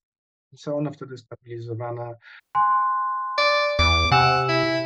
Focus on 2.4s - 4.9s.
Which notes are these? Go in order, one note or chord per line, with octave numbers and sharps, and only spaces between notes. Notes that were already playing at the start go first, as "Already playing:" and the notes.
G#5 C6 F#6
D5
E2 D6
C3 F#5 G#5 E6 E7
E4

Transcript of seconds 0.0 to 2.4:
są one wtedy stabilizowane,